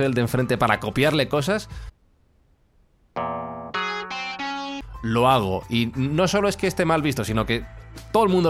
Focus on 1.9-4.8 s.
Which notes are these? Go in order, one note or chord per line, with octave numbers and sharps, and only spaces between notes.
E2 A#2
F#3 G#4
G5 C6
C#4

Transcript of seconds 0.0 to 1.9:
del de enfrente para copiarle cosas,